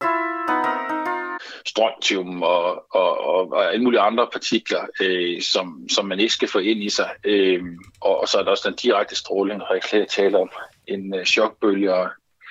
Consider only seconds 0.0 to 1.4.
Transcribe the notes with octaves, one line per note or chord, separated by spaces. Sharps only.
E4 F4 E5 E6
B3 D#4 F#5 D#6
C4 A#4 E5 A#5
D#4
F4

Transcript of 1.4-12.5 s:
strontium og, og, og, og alle mulige andre partikler, øh, som, som man ikke skal få ind i sig. Øh, og, og så er der også den direkte stråling, der jeg taler om en øh, chokbølge og